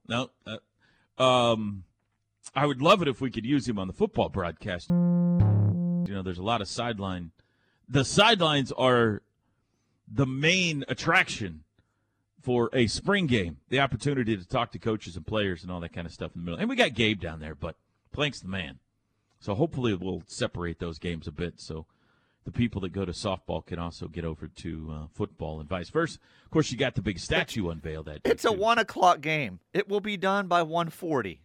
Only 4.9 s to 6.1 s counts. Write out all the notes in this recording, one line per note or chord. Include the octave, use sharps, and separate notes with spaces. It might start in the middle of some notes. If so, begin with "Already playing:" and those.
Already playing: F3
G#2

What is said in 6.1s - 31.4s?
You know, there's a lot of sideline. The sidelines are the main attraction for a spring game. The opportunity to talk to coaches and players and all that kind of stuff in the middle. And we got Gabe down there, but Plank's the man. So hopefully we'll separate those games a bit so the people that go to softball can also get over to uh, football and vice versa. Of course, you got the big statue unveiled that day. It's a one o'clock game. It will be done by one forty.